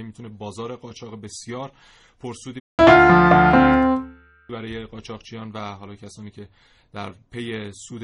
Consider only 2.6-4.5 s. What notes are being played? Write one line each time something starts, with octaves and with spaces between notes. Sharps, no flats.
E4
D2 F4
F3
D2
C4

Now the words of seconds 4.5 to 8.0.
برای قاچاقچیان و حالا کسانی که در پی سود